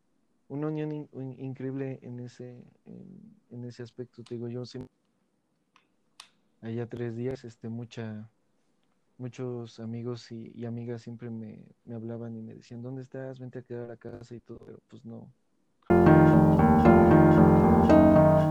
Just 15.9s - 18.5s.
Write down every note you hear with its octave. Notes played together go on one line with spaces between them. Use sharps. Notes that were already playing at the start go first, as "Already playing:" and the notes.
Already playing: F1 F4
D#3
F1
D#2
F1 F4
D#3
F1
D#2
F#1 D#4
D#3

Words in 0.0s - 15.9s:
una unión in- un- increíble en ese, en, en ese aspecto. Te digo, yo sí, allá tres días, este, mucha, muchos amigos y, y amigas siempre me, me hablaban y me decían, ¿dónde estás? Vente a quedar a la casa y todo, pero pues no,